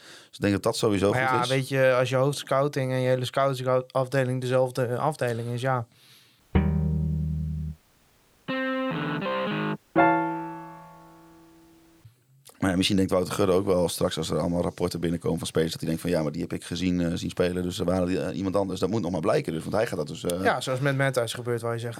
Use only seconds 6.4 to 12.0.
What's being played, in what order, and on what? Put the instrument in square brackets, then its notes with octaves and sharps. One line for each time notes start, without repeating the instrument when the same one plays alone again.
[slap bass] D#2 D#3 F#3 G3
[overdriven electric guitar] C4
E2 D3
G3 C5
D#3 G#3
[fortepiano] E3 C#5 F5 A5